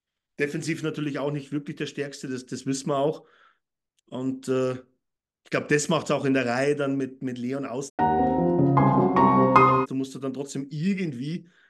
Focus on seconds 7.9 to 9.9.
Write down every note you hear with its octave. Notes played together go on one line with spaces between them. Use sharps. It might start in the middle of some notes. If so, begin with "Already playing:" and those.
D#2 F#5 A#5
C4
F3
C#3
C2 G#5 C6
F#3
C2 A#5 C#6
C3
C3 C6 D#6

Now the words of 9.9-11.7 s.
Da musst du dann trotzdem irgendwie